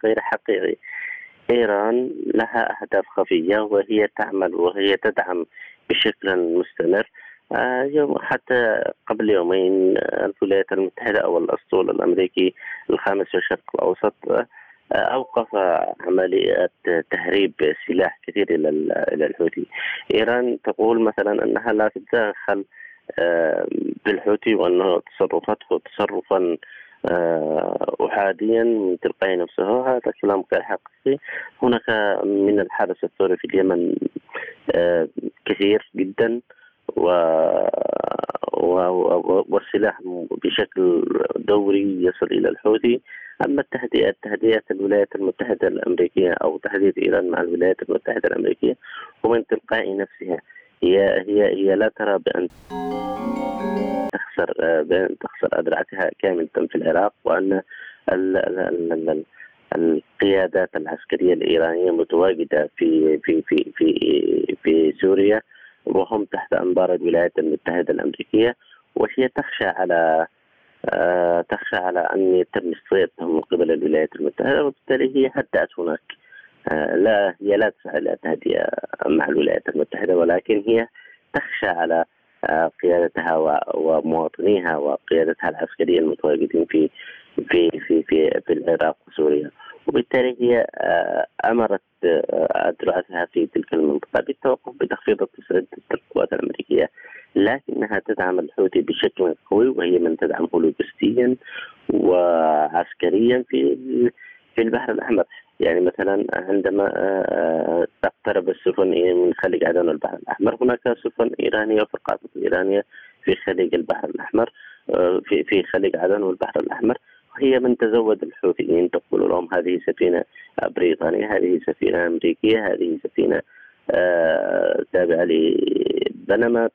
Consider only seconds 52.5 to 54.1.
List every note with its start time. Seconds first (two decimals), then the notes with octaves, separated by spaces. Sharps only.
52.70 F#3 C4 G#4 F#5 A#5
52.91 D4 C5 G5 G#5
53.16 A3 A#3 C4 F4 C#5 C#6
53.36 C5 C#5 F5 G5 A#5
53.57 G3 A3 A#3 G4 G#4 C#5
53.76 A3 C#4 C5 D5 G5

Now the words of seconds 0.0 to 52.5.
غير حقيقي إيران لها أهداف خفية وهي تعمل وهي تدعم بشكل مستمر آه، يوم حتى قبل يومين الولايات المتحدة أو الأسطول الأمريكي الخامس في الشرق الأوسط آه، أوقف عمليات تهريب سلاح كثير إلى إلى الحوثي. إيران تقول مثلا أنها لا تتدخل بالحوثي وانه تصرفاته تصرفا آه، احاديا من تلقاء نفسه هذا كلام غير حقيقي هناك من الحدث الثوري في اليمن آه، كثير جدا و والسلاح بشكل دوري يصل إلى الحوثي. أما التهدئات تهدئات الولايات المتحدة الأمريكية أو تهديد إيران مع الولايات المتحدة الأمريكية ومن تلقاء نفسها. هي هي هي لا ترى بأن